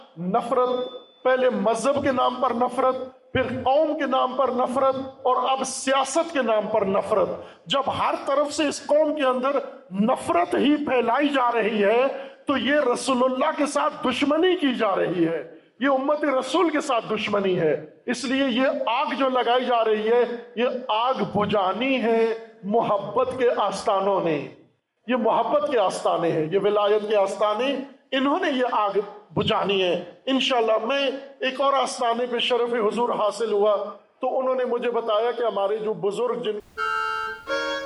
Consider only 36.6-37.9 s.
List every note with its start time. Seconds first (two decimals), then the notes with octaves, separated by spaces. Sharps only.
36.78 A4 F6 G6
37.48 D#4 A#4 C#5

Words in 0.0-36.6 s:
نفرت، پہلے مذہب کے نام پر نفرت، پھر قوم کے نام پر نفرت، اور اب سیاست کے نام پر نفرت۔ جب ہر طرف سے اس قوم کے اندر نفرت ہی پھیلائی جا رہی ہے، تو یہ رسول اللہ کے ساتھ دشمنی کی جا رہی ہے۔ یہ امت رسول کے ساتھ دشمنی ہے۔ اس لیے یہ آگ جو لگائی جا رہی ہے، یہ آگ بجانی ہے محبت کے آستانوں نے۔ یہ محبت کے آستانے ہیں، یہ ولایت کے آستانے۔ انہوں نے یہ آگ بجانی ہے۔ انشاءاللہ میں ایک اور آستانے پہ شرف حضور حاصل ہوا۔ تو انہوں نے مجھے بتایا کہ ہمارے جو بزرگ جن